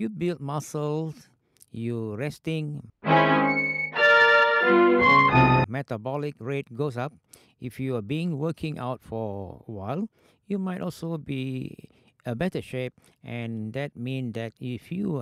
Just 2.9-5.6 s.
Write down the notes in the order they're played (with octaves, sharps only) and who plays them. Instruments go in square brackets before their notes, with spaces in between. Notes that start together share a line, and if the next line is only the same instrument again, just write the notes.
[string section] D#3 G#3 C4 C#4 E4
C#7
A#4 D5 F6 A6
G3 B3 F4
C#3 C6 C#6 C7
B1 F2 C3 A5 D#6